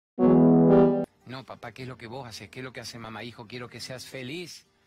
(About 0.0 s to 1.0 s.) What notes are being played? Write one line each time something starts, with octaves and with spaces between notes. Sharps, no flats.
E3 F#3 G#3 B3
G3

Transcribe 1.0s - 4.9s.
No, papá, ¿qué es lo que vos haces? ¿Qué es lo que hace mamá? Hijo, quiero que seas feliz.